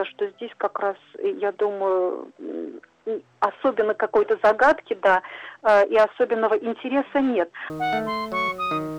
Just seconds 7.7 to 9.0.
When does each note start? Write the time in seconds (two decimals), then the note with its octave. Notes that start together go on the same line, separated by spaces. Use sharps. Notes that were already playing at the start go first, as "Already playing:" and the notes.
Already playing: D#3
7.79 F#5
7.93 A3
8.06 C6
8.32 F#3 C#6
8.58 D#6
8.71 D#3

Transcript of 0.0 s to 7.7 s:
что здесь как раз, я думаю, особенно какой-то загадки, да, э, и особенного интереса нет.